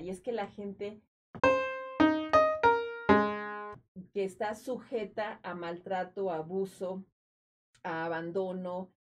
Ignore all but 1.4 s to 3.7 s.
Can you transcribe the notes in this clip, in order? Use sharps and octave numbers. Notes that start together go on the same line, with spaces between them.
C5
D#4
D#5
A#4
G#3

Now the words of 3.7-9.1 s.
que está sujeta a maltrato, a abuso, a abandono,